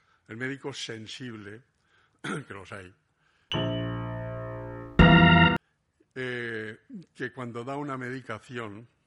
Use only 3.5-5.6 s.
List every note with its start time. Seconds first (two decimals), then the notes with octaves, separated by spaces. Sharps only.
3.52 A#1 F#7
4.99 C2 F2 E3 F3 B3 F5 A#5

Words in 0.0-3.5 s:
el médico sensible, que los hay,